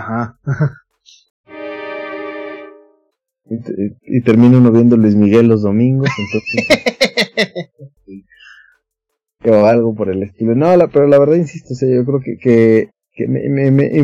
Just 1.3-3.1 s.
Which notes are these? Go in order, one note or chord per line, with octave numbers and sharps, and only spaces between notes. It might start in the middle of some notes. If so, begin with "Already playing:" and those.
D#4 G4 G#4 D5